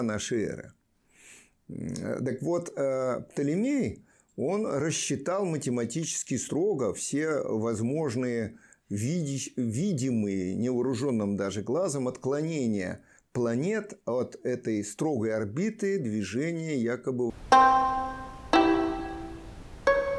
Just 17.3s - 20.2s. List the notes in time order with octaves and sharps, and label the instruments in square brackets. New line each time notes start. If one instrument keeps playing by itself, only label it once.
[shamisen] C4
E4 G4
C#5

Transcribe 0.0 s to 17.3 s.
нашей эры. Так вот, Птолемей, он рассчитал математически строго все возможные видимые невооруженным даже глазом отклонения планет от этой строгой орбиты движения якобы